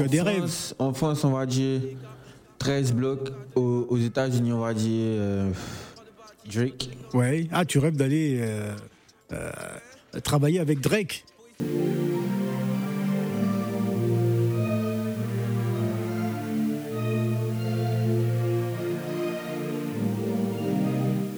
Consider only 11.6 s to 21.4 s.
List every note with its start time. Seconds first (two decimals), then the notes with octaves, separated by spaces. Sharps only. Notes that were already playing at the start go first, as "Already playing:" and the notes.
Already playing: D3 F3 A#3
11.76 G4 G5
12.06 C3 G3 A#3 A#4 A#5
12.37 C5 C6
12.67 D3 G3 A#3 D5 D6
12.97 C5 C6
13.26 A2 G3 A#3 D5 D6
13.87 A#2 F3 A#3
14.47 A2 A3 D#5 D#6
15.08 A#2 G3 A#3
15.67 A2 F3 A3 D#5 D#6
15.98 F5 F6
16.28 D3 A3
16.88 A#2 A3 D#5 D#6
17.48 A#2 F3 A3 F5 F6
18.08 A#2 F3 A#3
18.69 D3 F3 A#3 D#5 D#6
18.99 D#5 D#6
19.29 D3 F3 A#3
19.90 A2 G3 A#3
20.49 C3 D#3 G3 A#3 F5 F6
20.80 D#5 D#6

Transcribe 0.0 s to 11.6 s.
as des rêves. France- En France, on va dire 13 blocs. Aux, aux États-Unis, on va dire euh, Drake. Ouais. Ah, tu rêves d'aller euh, euh, travailler avec Drake?